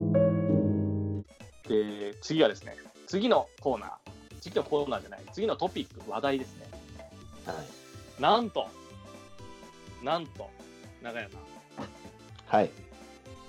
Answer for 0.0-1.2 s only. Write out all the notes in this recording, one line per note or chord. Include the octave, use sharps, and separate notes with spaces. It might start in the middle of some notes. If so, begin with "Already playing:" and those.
Already playing: G#2 E3 G#3
C#5
G2 D#3 G#3